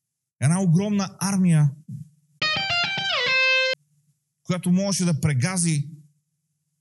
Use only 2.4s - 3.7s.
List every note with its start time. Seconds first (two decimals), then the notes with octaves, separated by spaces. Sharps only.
2.43 D#5
2.57 G5
2.70 F5
2.84 G5
2.98 G5
3.18 B4
3.26 C5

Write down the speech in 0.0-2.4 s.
Една огромна армия,